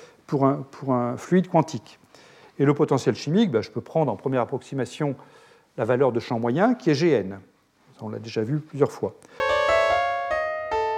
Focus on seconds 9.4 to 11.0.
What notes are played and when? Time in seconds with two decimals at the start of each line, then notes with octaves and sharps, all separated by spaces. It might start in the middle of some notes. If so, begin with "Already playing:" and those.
Already playing: A4 C5 C#5
9.49 D5
9.69 E5
9.90 F5
10.31 D#5
10.71 A4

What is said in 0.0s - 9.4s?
pour un, fluide quantique. Et le potentiel chimique, bah, je peux prendre en première approximation la valeur de champ moyen qui est Gn. On l'a déjà vu plusieurs fois.